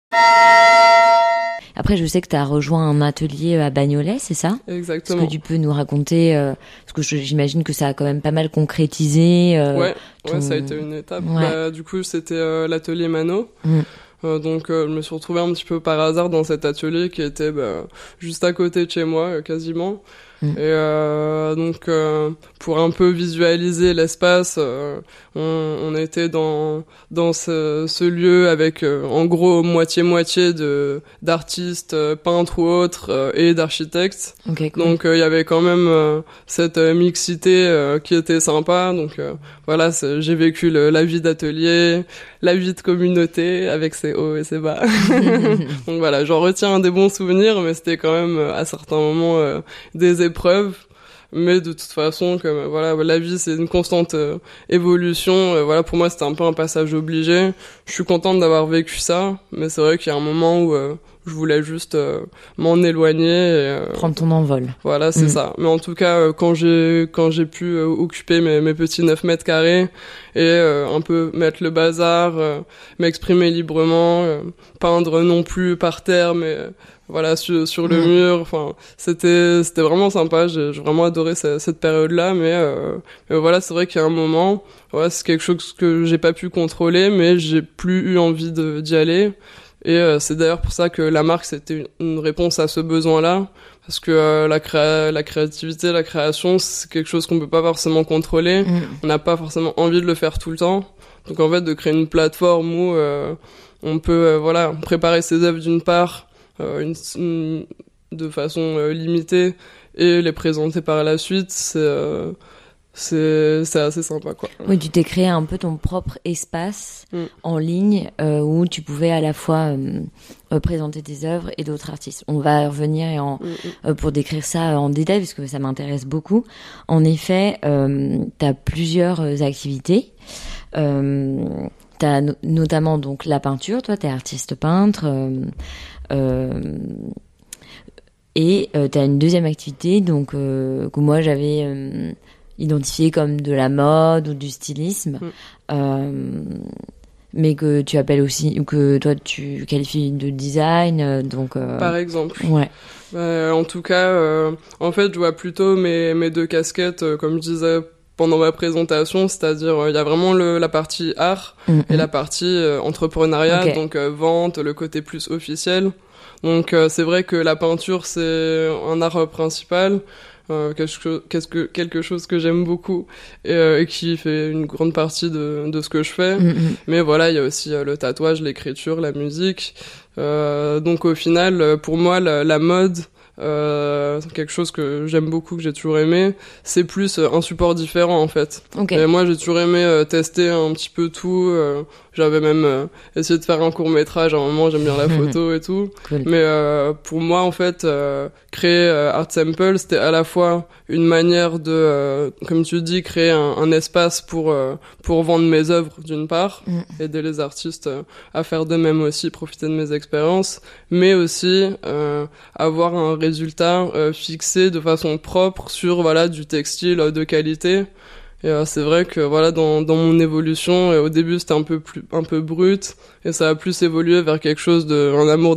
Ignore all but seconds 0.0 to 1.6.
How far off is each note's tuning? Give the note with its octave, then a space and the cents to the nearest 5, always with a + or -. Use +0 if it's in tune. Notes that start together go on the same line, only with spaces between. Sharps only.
F5 -45 A#5 +0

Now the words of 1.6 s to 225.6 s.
après je sais que t'as rejoint un atelier à Bagnolet c'est ça? Est-ce Exactement. que tu peux nous raconter euh, parce que j'imagine que ça a quand même pas mal concrétisé euh, Ouais, ton- ouais, ça a été une étape. Ouais. Bah, du coup, c'était euh, l'atelier Mano. Mm. Euh, donc, euh, je me suis retrouvé un petit peu par hasard dans cet atelier qui était bah, juste à côté de chez moi, euh, quasiment. Mm. Et euh, donc, euh, pour un peu visualiser l'espace, euh, on, on était dans dans ce, ce lieu avec, euh, en gros, moitié moitié de d'artistes, euh, peintres ou autres, euh, et d'architectes. ok cool. Donc euh, il y avait quand même euh, cette mixité euh, qui était sympa. Donc euh, voilà, j'ai vécu le- la vie d'atelier, la vie de communauté avec ses hauts et ses bas. Donc voilà, j'en retiens des bons souvenirs, mais c'était quand même à certains moments euh, des épreuves. Mais de toute façon, comme euh, voilà, la vie c'est une constante euh, évolution. euh, voilà, pour moi c'était un peu un passage obligé. Je suis contente d'avoir vécu ça, mais c'est vrai qu'il y a un moment où euh, je voulais juste m'en éloigner. Et, Prendre ton envol. Voilà, c'est Mm. ça. Mais en tout cas, quand j'ai quand j'ai pu occuper mes, mes petits 9 mètres carrés et un peu mettre le bazar, m'exprimer librement, peindre non plus par terre, mais voilà sur, sur le Mm. mur. Enfin, c'était c'était vraiment sympa. J'ai j'ai vraiment adoré ce- cette période-là. Mais, euh, mais voilà, c'est vrai qu'il y a un moment, voilà, c'est quelque chose que j'ai pas pu contrôler, mais j'ai plus eu envie d'y aller. Et euh, c'est d'ailleurs pour ça que la marque c'était une, réponse à ce besoin-là, parce que euh, la, créa la créativité, la création, c'est quelque chose qu'on peut pas forcément contrôler. Mm. On n'a pas forcément envie de le faire tout le temps. Donc en fait, de créer une plateforme où euh, on peut euh, voilà préparer ses œuvres d'une part une, une- de façon euh, limitée et les présenter par la suite, c'est euh, c'est c'est assez sympa quoi. Oui, tu t'es créé un peu ton propre espace Mm. en ligne euh, où tu pouvais à la fois euh, euh, présenter tes œuvres et d'autres artistes. On va revenir et en, Mm, mm. euh, pour décrire ça en détail parce que ça m'intéresse beaucoup. En effet, euh, tu as plusieurs euh, activités. Euh, tu as notamment donc la peinture, toi tu es artiste peintre. euh, euh, et tu as une deuxième activité donc euh, que moi j'avais euh, identifié comme de la mode ou du stylisme. Mm. Euh, mais que tu appelles aussi, ou que toi tu qualifies de design, euh, donc... euh, Par exemple. Ouais. Bah, en tout cas, euh, en fait, je vois plutôt mes, mes deux casquettes, euh, comme je disais pendant ma présentation, c'est-à-dire euh, il y a vraiment le, la partie art Mm, et mm. la partie euh, entrepreneuriat, donc euh, vente, le côté plus officiel. Donc euh, c'est vrai que la peinture c'est un art euh, principal, euh, quelque, chose, qu'est-ce que, quelque chose que j'aime beaucoup et, euh, et qui fait une grande partie de, de ce que je fais. Mm, mm. Mais voilà, il y a aussi euh, le tatouage, l'écriture, la musique. Euh, donc au final, euh, pour moi, la, la mode, euh, c'est quelque chose que j'aime beaucoup, que j'ai toujours aimé. C'est plus euh, un support différent en fait. Ok. Et moi, j'ai toujours aimé euh, tester un petit peu tout. euh, J'avais même essayé de faire un court métrage à un moment. J'aime bien la photo et tout. Cool. Mais euh, pour moi, en fait, euh, créer Art Sample, c'était à la fois une manière de, euh, comme tu dis, créer un, un espace pour euh, pour vendre mes œuvres d'une part, Mm. aider les artistes à faire de même aussi, profiter de mes expériences, mais aussi euh, avoir un résultat euh, fixé de façon propre sur voilà du textile euh, de qualité. Et euh, c'est vrai que voilà dans, dans mon évolution, au début c'était un peu plus un peu brut et ça a plus évolué vers quelque chose de un amour